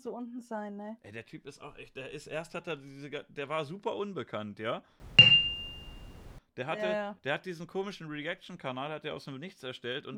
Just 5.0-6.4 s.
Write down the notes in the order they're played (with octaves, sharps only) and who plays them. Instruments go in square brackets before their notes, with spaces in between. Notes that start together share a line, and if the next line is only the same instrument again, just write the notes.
[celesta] F7